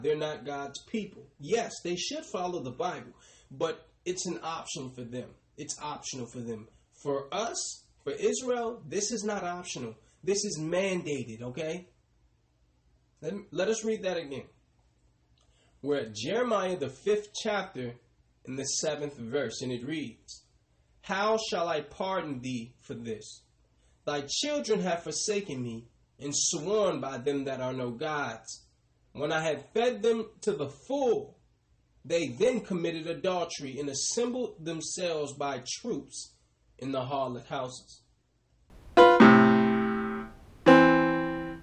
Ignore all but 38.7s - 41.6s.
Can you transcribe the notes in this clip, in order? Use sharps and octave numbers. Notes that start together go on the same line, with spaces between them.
F4 B4
A2 C3
E3 C4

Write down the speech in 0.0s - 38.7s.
They're not God's people. Yes, they should follow the Bible, but it's an option for them. It's optional for them. For us, for Israel, this is not optional. This is mandated, okay? Let, let us read that again. We're at Jeremiah, the fifth chapter, in the seventh verse, and it reads How shall I pardon thee for this? Thy children have forsaken me, and sworn by them that are no gods when I had fed them to the full, they then committed adultery and assembled themselves by troops in the harlot houses.